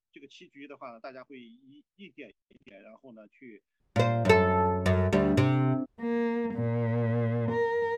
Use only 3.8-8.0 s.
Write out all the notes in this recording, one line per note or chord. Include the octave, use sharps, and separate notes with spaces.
A#2 C5
F#2 A4
F#2
D2 G3
C3
A#3
A#2
A#4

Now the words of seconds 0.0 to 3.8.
这个棋局的话呢，大家会一一点一点，然后呢去